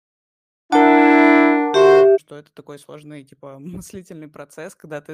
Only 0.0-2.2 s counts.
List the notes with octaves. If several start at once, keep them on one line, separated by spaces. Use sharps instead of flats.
D4 E4 A#4 F#5 A5
D3 F#4 G4 C5 E5